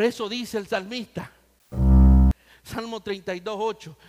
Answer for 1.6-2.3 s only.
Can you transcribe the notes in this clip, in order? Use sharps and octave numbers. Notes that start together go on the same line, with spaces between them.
C2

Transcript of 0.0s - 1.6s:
eso dice el salmista,